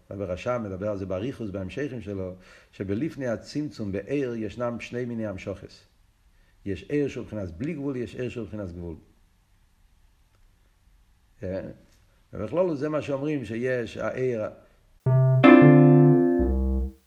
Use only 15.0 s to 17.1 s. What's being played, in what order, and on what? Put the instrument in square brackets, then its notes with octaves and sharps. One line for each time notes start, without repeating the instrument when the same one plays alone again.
[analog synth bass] C3
[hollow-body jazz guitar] C4 D4 F4 [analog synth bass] E4
[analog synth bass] D3
C2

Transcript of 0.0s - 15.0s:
וברשע מדבר על זה באריכוס, בהמשכים שלו, שבלפני הצמצום בעיר ישנם שני מיני המשוכס. יש עיר של מבחינת בלי גבול, יש עיר של מבחינת גבול. ובכלול זה מה שאומרים שיש העיר,